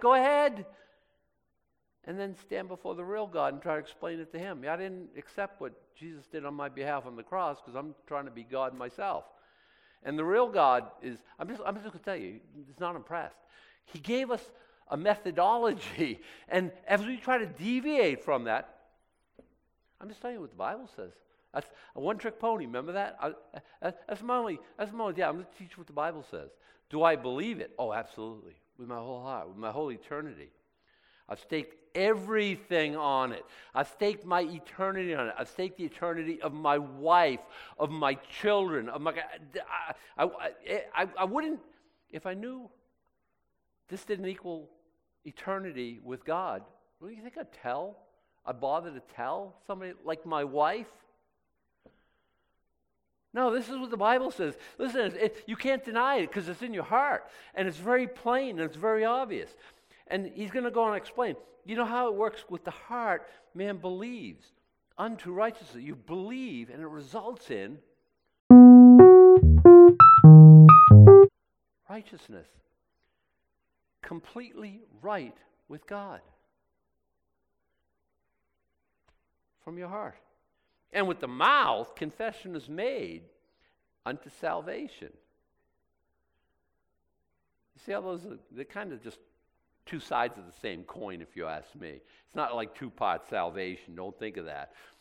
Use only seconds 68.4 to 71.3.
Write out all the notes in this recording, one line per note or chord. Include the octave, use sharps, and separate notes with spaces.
B3
F#4
D#2
F4
E6
D#3
D#6
G#2
G4